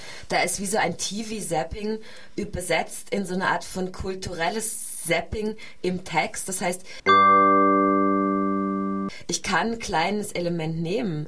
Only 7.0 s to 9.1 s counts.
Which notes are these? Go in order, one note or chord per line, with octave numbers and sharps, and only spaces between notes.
G2 D6 G6 C7